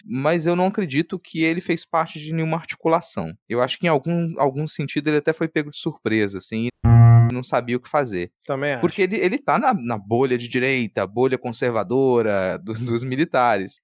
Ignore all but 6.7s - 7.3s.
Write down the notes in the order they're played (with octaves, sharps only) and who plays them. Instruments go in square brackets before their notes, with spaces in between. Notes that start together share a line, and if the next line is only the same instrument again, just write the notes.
[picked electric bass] A#2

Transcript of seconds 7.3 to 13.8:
não sabia o que fazer. Também acho. Porque ele, ele tá na, na bolha de direita, bolha conservadora do, dos militares.